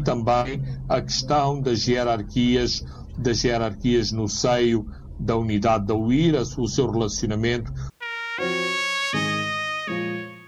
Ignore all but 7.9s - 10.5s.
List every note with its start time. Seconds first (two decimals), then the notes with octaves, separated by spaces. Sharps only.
8.01 A#4
8.38 F3 C4 F#4 C#5
9.13 G#2 D#3 G#3 D#4 D#5
9.87 A#2 F3 G#3 C#5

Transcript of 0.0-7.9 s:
também a questão das hierarquias, das hierarquias no seio da unidade da UIR, o seu relacionamento